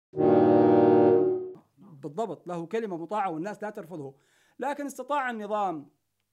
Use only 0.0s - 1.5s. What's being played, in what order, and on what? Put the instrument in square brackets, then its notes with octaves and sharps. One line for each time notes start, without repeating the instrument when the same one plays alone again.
[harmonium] G2 A#2 D#3 [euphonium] F#4